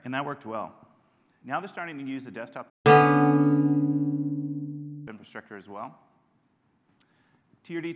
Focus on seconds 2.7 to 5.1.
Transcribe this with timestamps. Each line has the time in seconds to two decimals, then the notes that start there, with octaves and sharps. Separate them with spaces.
2.86 D3 B3 C#4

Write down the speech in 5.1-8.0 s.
infrastructure as well. TRD